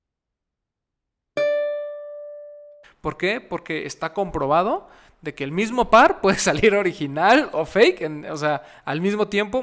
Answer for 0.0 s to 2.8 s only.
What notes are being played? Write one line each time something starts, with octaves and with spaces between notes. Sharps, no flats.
D5